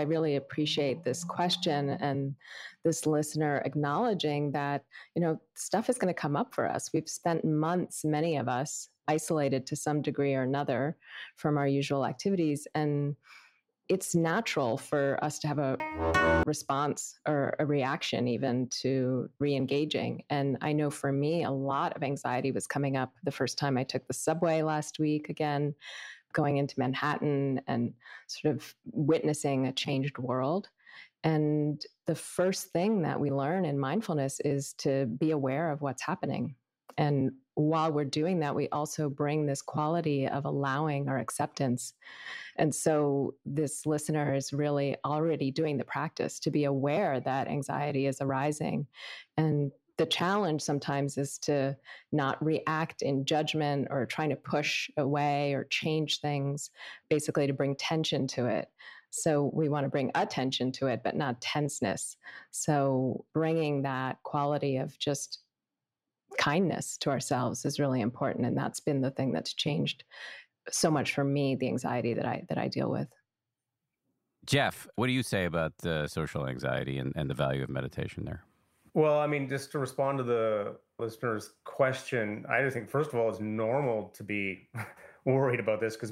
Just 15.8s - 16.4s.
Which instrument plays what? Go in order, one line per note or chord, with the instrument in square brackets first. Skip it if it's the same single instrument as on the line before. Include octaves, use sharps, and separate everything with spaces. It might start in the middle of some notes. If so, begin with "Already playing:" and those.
Already playing: [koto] D#4
[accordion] E2
[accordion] E2 [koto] F#4